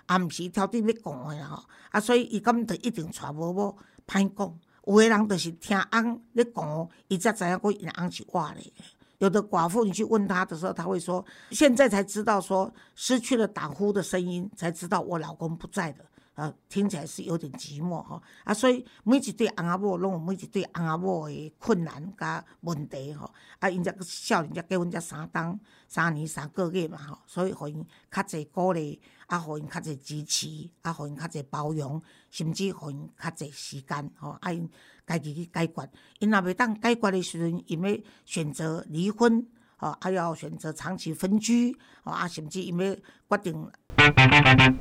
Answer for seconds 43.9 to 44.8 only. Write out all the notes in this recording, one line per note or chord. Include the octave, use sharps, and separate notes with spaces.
D3
C3
D3
C3
C3